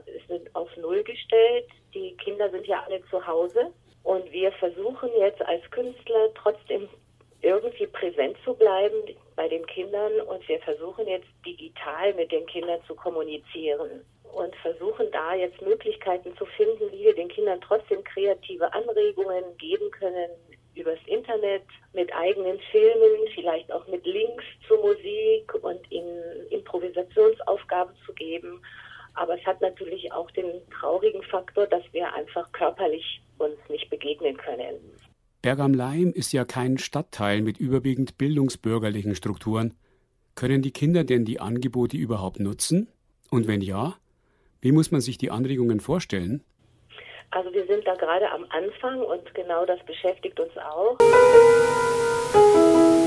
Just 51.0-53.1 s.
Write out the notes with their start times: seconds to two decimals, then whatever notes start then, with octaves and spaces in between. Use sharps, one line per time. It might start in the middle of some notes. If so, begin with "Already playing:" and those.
Already playing: G#4 A#4
51.13 B4
51.33 A#4
52.34 G#4
52.54 E4
52.75 E4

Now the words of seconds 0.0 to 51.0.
sind auf Null gestellt. Die Kinder sind ja alle zu Hause und wir versuchen jetzt als Künstler trotzdem irgendwie präsent zu bleiben bei den Kindern und wir versuchen jetzt digital mit den Kindern zu kommunizieren und versuchen da jetzt Möglichkeiten zu finden, wie wir den Kindern trotzdem kreative Anregungen geben können übers Internet mit eigenen Filmen, vielleicht auch mit Links zur Musik und ihnen Improvisationsaufgaben zu geben. Aber es hat natürlich auch den traurigen Faktor, dass wir einfach körperlich uns nicht begegnen können. Berg am Leim ist ja kein Stadtteil mit überwiegend bildungsbürgerlichen Strukturen. Können die Kinder denn die Angebote überhaupt nutzen? Und wenn ja, wie muss man sich die Anregungen vorstellen? Also wir sind da gerade am Anfang und genau das beschäftigt uns auch.